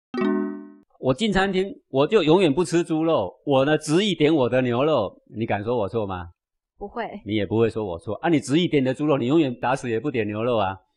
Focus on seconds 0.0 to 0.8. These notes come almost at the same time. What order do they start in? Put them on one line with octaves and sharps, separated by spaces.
B3 F#4 G#3 D4